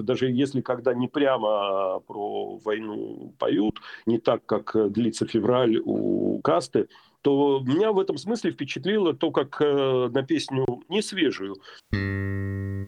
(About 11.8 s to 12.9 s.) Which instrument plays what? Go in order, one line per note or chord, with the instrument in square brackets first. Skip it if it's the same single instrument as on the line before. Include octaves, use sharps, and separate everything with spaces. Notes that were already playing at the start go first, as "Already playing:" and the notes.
[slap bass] G2